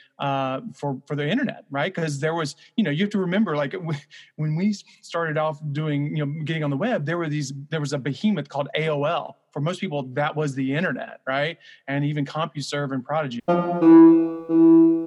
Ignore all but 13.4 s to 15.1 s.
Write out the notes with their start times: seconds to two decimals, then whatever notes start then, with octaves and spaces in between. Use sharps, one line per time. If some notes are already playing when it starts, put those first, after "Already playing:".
13.48 F3
13.81 E3
14.49 E3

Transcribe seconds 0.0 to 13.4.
uh, for for the internet, right? Because there was, you know, you have to remember, like when we started off doing, you know, getting on the web, there were these, there was a behemoth called AOL. For most people, that was the internet, right? And even CompuServe and Prodigy.